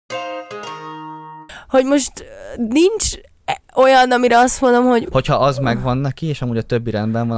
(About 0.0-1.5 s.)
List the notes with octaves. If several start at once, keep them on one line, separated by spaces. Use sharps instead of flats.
D#4 C5 F5
G#3
D#3 A#4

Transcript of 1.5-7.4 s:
hogy most nincs olyan, amire azt mondom, hogy Hogyha az megvan neki, és amúgy a többi rendben van,